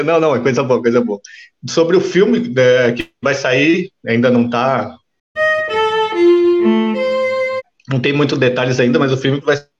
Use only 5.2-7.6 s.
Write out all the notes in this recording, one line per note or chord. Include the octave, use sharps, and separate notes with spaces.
D#5
A4
F4
A3
C5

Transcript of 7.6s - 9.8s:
não tem muitos detalhes ainda, mas o filme que vai